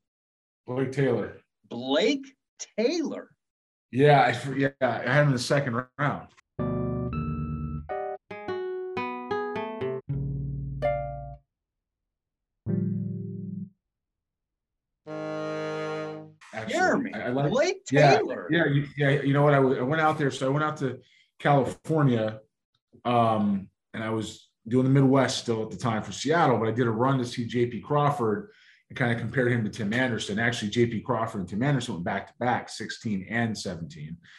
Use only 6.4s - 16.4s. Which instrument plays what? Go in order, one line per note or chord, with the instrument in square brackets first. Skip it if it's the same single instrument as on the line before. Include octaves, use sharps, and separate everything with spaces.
[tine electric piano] D2 B2 F3 D5 D6
A#1 D#2 D3 E6
G4 D5 D#5 F#5
[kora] G#3
F#4
B3
G#4
A3
C3
[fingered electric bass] A#1 C#3
[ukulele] D5 F5
[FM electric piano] A2 D3 F3 G3
[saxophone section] G#2 D#3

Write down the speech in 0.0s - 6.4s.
Blake Taylor. Blake Taylor. Yeah, I yeah, I had him in the second round.